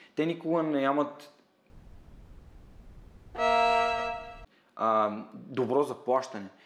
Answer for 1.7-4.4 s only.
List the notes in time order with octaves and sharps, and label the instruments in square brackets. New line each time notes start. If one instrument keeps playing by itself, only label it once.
[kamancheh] A#3 E5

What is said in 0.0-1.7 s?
Те никога не нямат